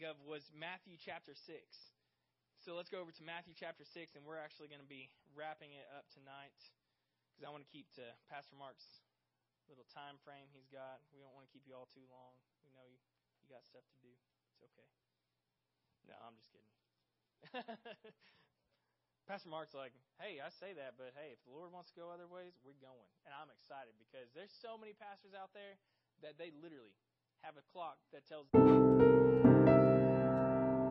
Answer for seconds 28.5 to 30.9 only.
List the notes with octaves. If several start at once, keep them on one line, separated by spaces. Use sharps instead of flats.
C2 C3 D#3 A4
A#4
C2 C3 D#3
E5